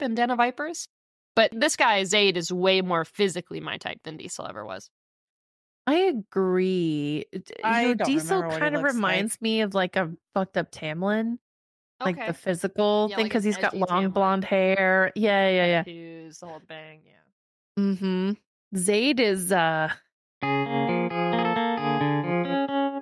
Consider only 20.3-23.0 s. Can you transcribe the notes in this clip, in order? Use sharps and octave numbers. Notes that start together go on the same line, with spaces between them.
C#3 G#4
A#3
F3
F3 G#4
A#3
G#4
A4
A#3
D3 G#4
D3
F3
C#4
C#4